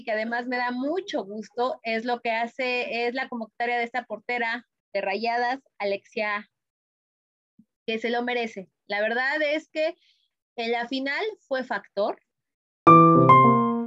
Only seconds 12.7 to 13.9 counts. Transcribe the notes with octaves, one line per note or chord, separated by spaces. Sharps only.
E3 D6
C3
C6
A#3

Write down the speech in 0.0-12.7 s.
que además me da mucho gusto es lo que hace, es la convocatoria de esta portera de Rayadas, Alexia, que se lo merece. La verdad es que en la final fue factor.